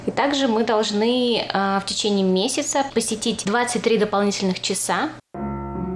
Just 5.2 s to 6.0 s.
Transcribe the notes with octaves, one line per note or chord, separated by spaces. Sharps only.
C#2
F#3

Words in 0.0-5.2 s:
И также мы должны э, в течение месяца посетить 23 дополнительных часа.